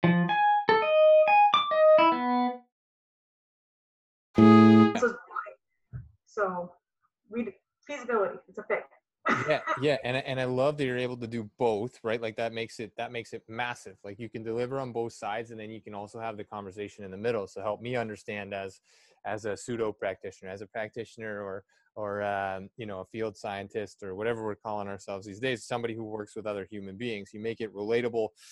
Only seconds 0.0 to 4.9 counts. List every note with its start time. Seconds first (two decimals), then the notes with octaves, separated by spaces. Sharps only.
0.04 F3
0.29 G#5
0.69 A4
0.82 D#5
1.28 G#5
1.54 D6
1.71 D#5
1.98 E4
2.12 B3
4.38 A2 G#4